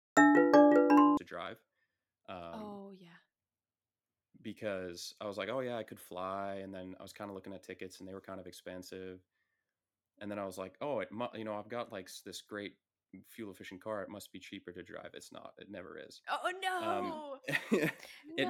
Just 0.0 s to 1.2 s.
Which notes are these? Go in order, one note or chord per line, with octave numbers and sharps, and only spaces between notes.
D4 E5 E6
F4 B4
D4 D5 D6
F4 B4
D4 B5
C6